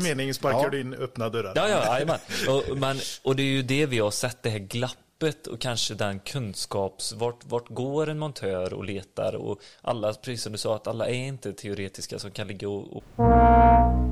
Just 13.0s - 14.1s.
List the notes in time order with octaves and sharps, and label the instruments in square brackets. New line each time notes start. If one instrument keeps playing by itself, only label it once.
[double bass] B1 [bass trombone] A#3